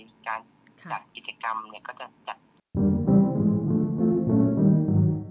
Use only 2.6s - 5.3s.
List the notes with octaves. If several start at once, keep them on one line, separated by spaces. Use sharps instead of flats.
F2 D3 G3 A#3
C#3 E3 G3 C4
A2 E3 G#3
D3 F3 A3
E3 A3 C4 F4
A#2 F#3 A3 C#4
D#3 G3 A#3 D#4
G#2 D#3 F#3